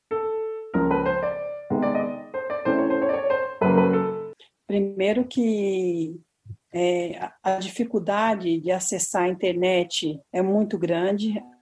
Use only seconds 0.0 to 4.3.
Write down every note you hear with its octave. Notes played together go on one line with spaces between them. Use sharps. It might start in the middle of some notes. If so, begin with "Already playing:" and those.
A4
C#2 C#3 F3 A#3 A#4
B4
C5
D5
C3 D#3 G#3 B3
D5
D#5
C5
D5
C3 E3 A3 C#4 C5
C#5
C5
C#5
D5
C#5
C5
F#2 C#3 F#3 A#3 B4
B4
A4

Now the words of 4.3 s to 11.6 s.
Primeiro que é, a dificuldade de acessar a internet é muito grande.